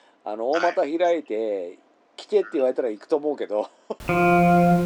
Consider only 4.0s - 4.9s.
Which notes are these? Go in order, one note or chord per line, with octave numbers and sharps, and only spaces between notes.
F3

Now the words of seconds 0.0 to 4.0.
あの大股開いて来てって言われたら行くと思うけど。いや、行